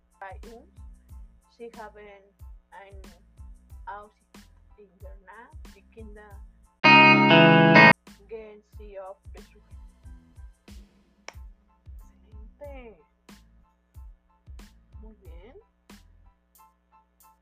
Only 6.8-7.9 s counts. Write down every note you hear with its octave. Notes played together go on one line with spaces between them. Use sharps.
C#2 D#4
E3
A2 D#4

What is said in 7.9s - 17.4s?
gehen sie auf Besuch. Excelente. Muy bien.